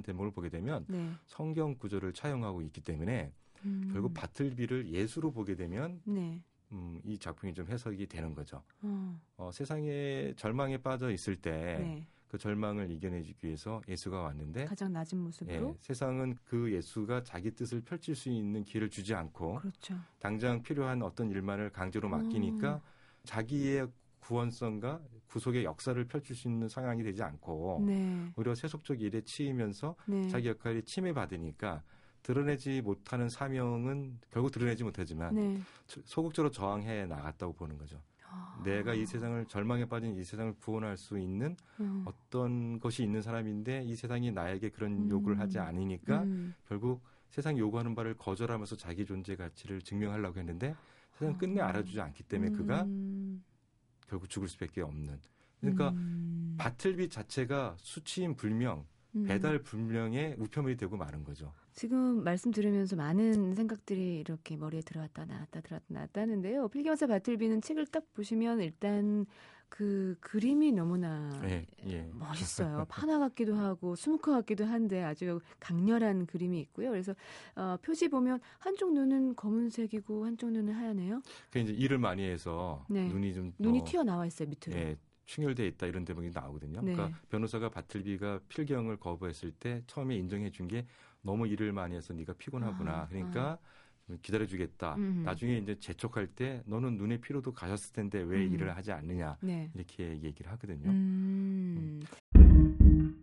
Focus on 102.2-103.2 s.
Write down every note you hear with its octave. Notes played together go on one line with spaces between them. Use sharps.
F3
D#3
D#3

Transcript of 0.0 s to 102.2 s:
대목을 보게 되면 네. 성경 구조를 차용하고 있기 때문에 음. 결국 바틀비를 예수로 보게 되면 네. 음, 이 작품이 좀 해석이 되는 거죠. 어. 어, 세상에 절망에 빠져 있을 때 네. 그 절망을 이겨내주기 위해서 예수가 왔는데 가장 낮은 예, 모습으로. 세상은 그 예수가 자기 뜻을 펼칠 수 있는 길을 주지 않고 그렇죠. 당장 필요한 어떤 일만을 강제로 맡기니까 음. 자기의 구원성과 구속의 역사를 펼칠 수 있는 상황이 되지 않고 네. 오히려 세속적 일에 치이면서 네. 자기 역할이 침해받으니까 드러내지 못하는 사명은 결국 드러내지 못하지만 네. 소극적으로 저항해 나갔다고 보는 거죠. 아. 내가 이 세상을 절망에 빠진 이 세상을 구원할 수 있는 음. 어떤 것이 있는 사람인데 이 세상이 나에게 그런 음. 요구를 하지 않으니까 음. 결국 세상이 요구하는 바를 거절하면서 자기 존재 가치를 증명하려고 했는데 세상 끝내 아. 알아주지 않기 때문에 그가 음. 결국 죽을 수밖에 없는. 그러니까 음. 바틀빛 자체가 수치인 불명, 음. 배달 불명의 우편물이 되고 마는 거죠. 지금 말씀 들으면서 많은 생각들이 이렇게 머리에 들어왔다 나왔다 들어왔다 나왔다 하는데요. 필경사 바틀비는 책을 딱 보시면 일단 그 그림이 너무나 예, 예. 멋있어요. 파나 같기도 하고 스무커 같기도 한데 아주 강렬한 그림이 있고요. 그래서 어, 표지 보면 한쪽 눈은 검은색이고 한쪽 눈은 하얗네요. 그 이제 일을 많이 해서 네. 눈이 좀 눈이 더, 튀어나와 있어요 밑으로. 예, 충혈돼 있다 이런 대목이 나오거든요. 네. 그러니까 변호사가 바틀비가 필경을 거부했을 때 처음에 인정해 준게 너무 일을 많이 해서 네가 피곤하구나. 아, 그러니까 좀 기다려주겠다. 음. 나중에 이제 재촉할 때 너는 눈의 피로도 가셨을 텐데 왜 음. 일을 하지 않느냐 네. 이렇게 얘기를 하거든요. 음.